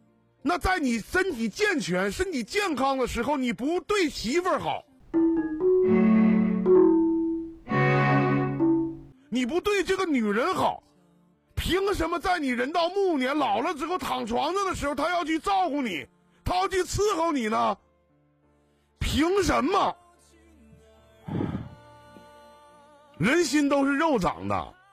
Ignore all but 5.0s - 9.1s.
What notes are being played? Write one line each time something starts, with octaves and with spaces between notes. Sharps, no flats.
E4
D#4
F#4
A2 F#3 A3
F#4
E4
C#3 G#3 B3 F#4
E4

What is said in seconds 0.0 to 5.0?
那在你身体健全、身体健康的时候，你不对媳妇好，